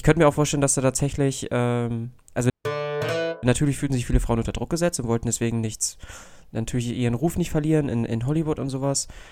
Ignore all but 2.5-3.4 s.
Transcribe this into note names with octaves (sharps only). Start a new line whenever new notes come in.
D3
D#3
E3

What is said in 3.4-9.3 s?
natürlich fühlten sich viele Frauen unter Druck gesetzt und wollten deswegen nichts, natürlich ihren Ruf nicht verlieren in, in Hollywood und sowas.